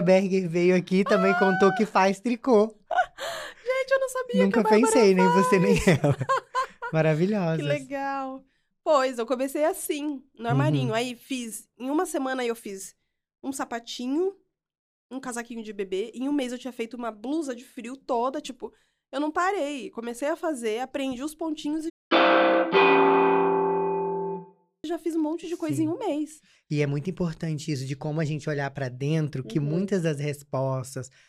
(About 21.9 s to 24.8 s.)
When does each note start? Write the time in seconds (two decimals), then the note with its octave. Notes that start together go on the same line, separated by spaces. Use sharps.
22.12 E4 C5 D5 E5 F5
22.73 F3 G4 B4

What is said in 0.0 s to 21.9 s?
Berger veio aqui e também contou que faz tricô. Gente, eu não sabia Nunca que a Bárbara pensei, nem você nem ela. Maravilhosa. Que legal. Pois, eu comecei assim, no armarinho. Uhum. Aí fiz, em uma semana eu fiz um sapatinho, um casaquinho de bebê. Em um mês eu tinha feito uma blusa de frio toda, tipo, eu não parei. Comecei a fazer, aprendi os pontinhos e